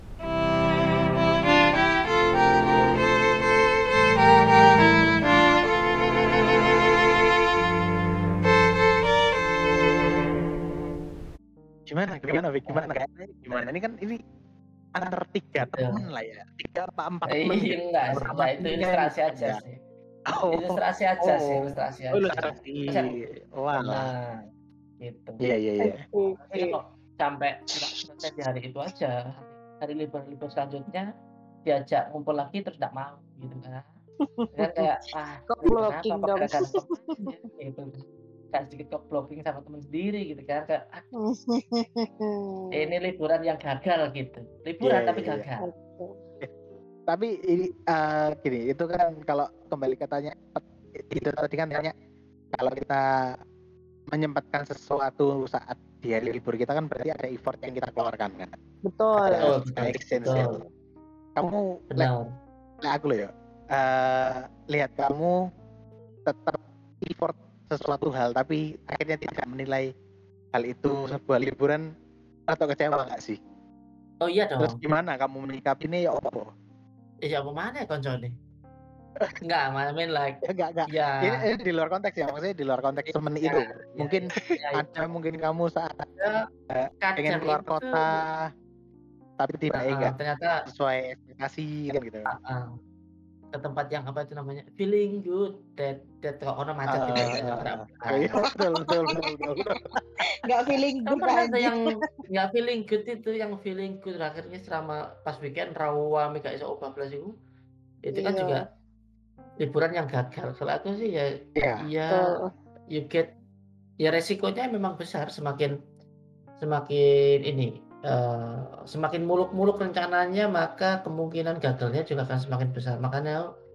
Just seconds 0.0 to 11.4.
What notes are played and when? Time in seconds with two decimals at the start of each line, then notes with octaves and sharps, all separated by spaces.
0.23 E2 C3 G3 E4
1.15 E4
1.45 D4 F4
1.75 E4 G4
2.06 D2 C3 F3 F4 A4
2.36 G4 A#4
2.66 G4 A#4
2.96 A4 C5
3.43 A4 C5
3.88 A2 E3 G3 A4 C5
4.19 G4 A#4
4.49 G4 A#4
4.80 E4
5.25 D4 F4
5.70 D2 C3 E3 F4 A4
7.53 G2 F3
8.44 A4 C5
8.75 A4 C5
9.05 A#4 D5
9.35 E2 D3 F3 A4 C5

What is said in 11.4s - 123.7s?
gimana gimana Vic? gimana kayaknya gimana ini kan ini antar tiga temen lah ya tiga apa empat Eh, temen gitu. enggak Bersama ya, itu ilustrasi aja ya. sih. Oh Ilustrasi aja sih, Oh. ilustrasi oh aja. ilustrasi wah Nah, gitu. iya iya iya sampai selesai di hari itu aja, hari libur-libur selanjutnya diajak ngumpul lagi terus nggak mau gitu kan. Kan kayak ah Kok ini blocking dong? gitu. Kayak sedikit kok blocking sama temen sendiri gitu kan. Kayak ah, ini liburan yang gagal gitu. Liburan Iya, tapi iya, iya. gagal. Tapi ini eh, gini itu kan kalau kembali ke tanya itu tadi kan tanya kalau kita menyempatkan sesuatu saat di hari libur kita kan berarti ada effort yang kita keluarkan kan Betul. ada, betul, exchange betul. ya. kamu lihat aku loh ya eh, lihat kamu tetap effort sesuatu hal tapi akhirnya tidak menilai hal itu sebuah liburan atau kecewa nggak sih Oh iya dong. terus gimana kamu menyikapinya ya apa Iya, apa mana ya konco nih? Enggak, I mean like ya enggak enggak ya. ini, ini di luar konteks ya maksudnya di luar konteks temen Ya, itu ya, mungkin ya, ya, ada mungkin kamu saat ya. Pengen keluar itu, kota tapi tidak ah, enggak ternyata sesuai ekspektasi kan gitu ah, ah, ke tempat yang apa itu namanya? Feeling good that that kalau orang macet gitu nggak- feeling good pernah ada yang nggak feeling good itu yang feeling good akhirnya selama pas weekend rawa mega iso obah belas itu itu kan Iya. juga liburan yang gagal. Kalau aku sih ya Iya. ya you get ya resikonya memang besar semakin semakin ini eh, semakin muluk-muluk rencananya maka kemungkinan gagalnya juga akan semakin besar makanya